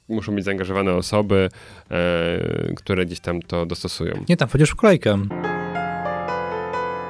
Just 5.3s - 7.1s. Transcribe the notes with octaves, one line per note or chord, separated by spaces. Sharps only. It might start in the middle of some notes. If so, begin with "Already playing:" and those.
Already playing: F1 F2 D3 F3
G#4
F5
D5
B4
A4
B4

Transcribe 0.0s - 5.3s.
muszą być zaangażowane osoby, e, które gdzieś tam to dostosują. Nie, tam wchodzisz w kolejkę.